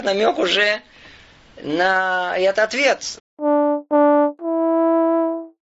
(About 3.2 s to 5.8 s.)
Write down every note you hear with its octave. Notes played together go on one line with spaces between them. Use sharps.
D4
D4
E4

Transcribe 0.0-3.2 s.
намек уже на... И это ответ